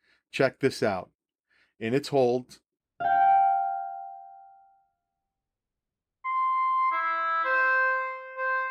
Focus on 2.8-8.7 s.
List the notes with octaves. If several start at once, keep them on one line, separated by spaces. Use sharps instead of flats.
F5 G5
C6
E4
C5
C5